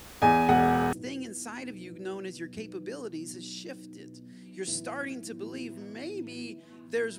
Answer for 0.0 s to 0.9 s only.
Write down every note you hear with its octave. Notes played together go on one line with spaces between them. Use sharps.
E2 G#5
E1 F#5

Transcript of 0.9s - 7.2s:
thing inside of you known as your capabilities has shifted. You're starting to believe maybe there's